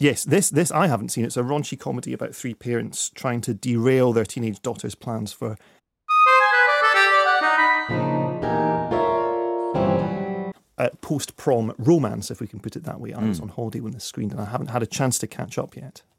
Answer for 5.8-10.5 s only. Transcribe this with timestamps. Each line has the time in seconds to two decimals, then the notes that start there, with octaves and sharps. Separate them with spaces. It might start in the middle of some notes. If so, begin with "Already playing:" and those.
6.09 D#6
6.26 C5
6.40 G#5
6.52 B4
6.67 D5
6.82 A4
6.94 G4
7.12 D5
7.26 F#5
7.42 D#4
7.58 B5
7.89 A#2 C#3 F3 B3 D4 D#4
8.42 E2 A#2 D#4 G4 A#4 G#5
8.91 F4 A4 A#4 C#5 D5 E5
9.74 G2 A#2 E3 G3 C4 C#4
9.99 F#3 G3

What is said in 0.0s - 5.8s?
Yes, this this I haven't seen. It's a raunchy comedy about three parents trying to derail their teenage daughter's plans for